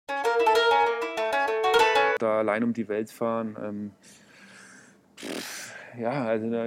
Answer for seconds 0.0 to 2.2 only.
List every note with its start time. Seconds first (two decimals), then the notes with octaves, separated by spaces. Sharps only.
0.09 C#4
0.24 A#3 A#4
0.40 E4
0.46 A4
0.55 A#3 A#4
0.71 C#4
0.86 A#3
1.02 E4
1.17 A3
1.33 C#4
1.48 A3
1.64 F#4
1.74 A#4
1.79 A3 A4 B4
1.95 C#4